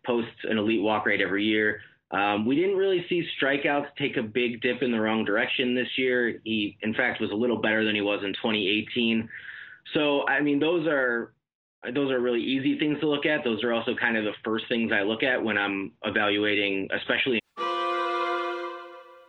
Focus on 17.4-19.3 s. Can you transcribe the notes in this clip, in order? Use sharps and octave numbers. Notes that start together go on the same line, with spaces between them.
F4 B4 C5 D6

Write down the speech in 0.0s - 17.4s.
posts an elite walk rate every year. Um, we didn't really see strikeouts take a big dip in the wrong direction this year. He, in fact, was a little better than he was in 2018. So, I mean, those are those are really easy things to look at. Those are also kind of the first things I look at when I'm evaluating, especially